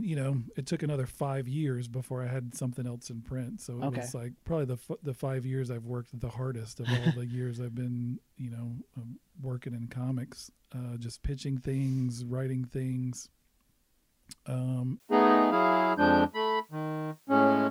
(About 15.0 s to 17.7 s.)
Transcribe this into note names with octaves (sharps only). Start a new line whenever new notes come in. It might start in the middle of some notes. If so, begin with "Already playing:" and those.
A3 B3 D#4 G#4
F#3 E4 G#4 F5
F2 F3 G#3 D4 G6
A3 B5
D#3
A2 G#3 C#4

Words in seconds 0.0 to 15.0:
you know, it took another five years before I had something else in print. So it Okay. was like probably the f- the five years I've worked the hardest of all the years I've been, you know, um, working in comics, uh, just pitching things, writing things. Um,